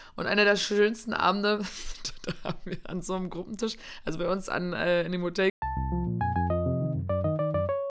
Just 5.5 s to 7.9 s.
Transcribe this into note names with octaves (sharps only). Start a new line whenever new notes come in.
C2 A5
C2
F3
A#2
F2 G#5
F2 G#5
F3 D#5
C3
D#3
F#2
F#2 D5
D#3 D#5
D#3 D5
F#2 D5
C#5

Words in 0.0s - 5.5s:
Und einer der schönsten Abende, da haben wir an so einem Gruppentisch, also bei uns an, äh, in dem Hotel